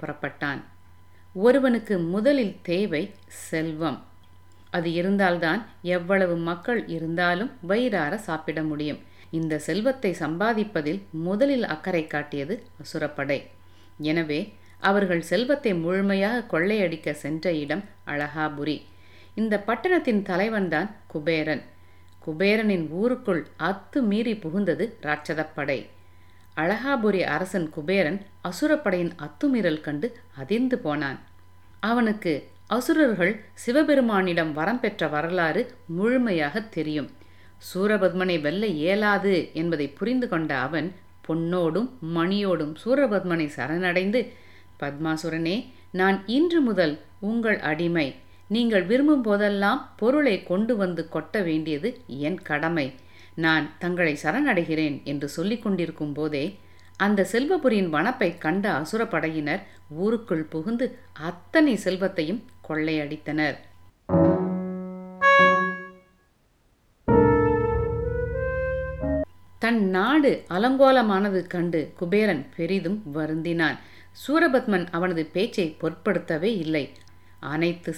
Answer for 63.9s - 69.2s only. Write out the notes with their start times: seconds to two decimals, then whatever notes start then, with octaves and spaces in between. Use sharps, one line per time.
64.09 F#2 E3
64.24 F#3
65.22 C#5
65.39 F#3
67.08 D#1 C2 A2 A3 D4 A4 A#4
67.71 A#1 D#2
68.02 B4
68.32 C5
69.01 D2 C#4 D#5